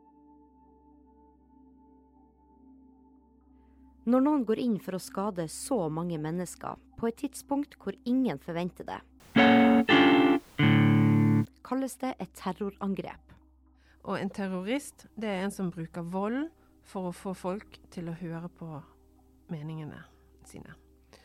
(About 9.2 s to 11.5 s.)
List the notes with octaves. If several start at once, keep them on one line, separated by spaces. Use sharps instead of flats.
A#3 C#4 A4 C#5 F#5
C#4 D4 F4 G4 A4
A2 D3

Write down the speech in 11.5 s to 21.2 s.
kalles det et terrorangrep. Og en terrorist, det er en som bruker vold for å få folk til å høre på meningene sine.